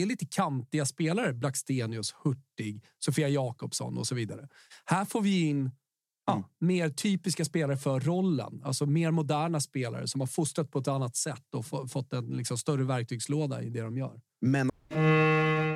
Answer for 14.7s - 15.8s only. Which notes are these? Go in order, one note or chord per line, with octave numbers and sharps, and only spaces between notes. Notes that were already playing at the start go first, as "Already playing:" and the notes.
D#3